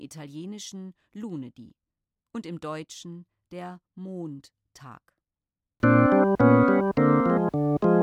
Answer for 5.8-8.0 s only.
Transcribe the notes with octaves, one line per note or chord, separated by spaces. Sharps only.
A#2 C4 D4
G3
A#2 B3 C#4
G3
D3 A#3 C4
F3 G#3
D3
F3 G#3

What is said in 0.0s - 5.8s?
Italienischen Lunedì und im Deutschen der Mondtag.